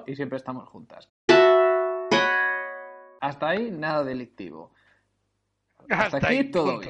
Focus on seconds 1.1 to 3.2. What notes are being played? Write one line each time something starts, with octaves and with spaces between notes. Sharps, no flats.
F#4 E5 A5 B5
C#5 D#5 F#5 B5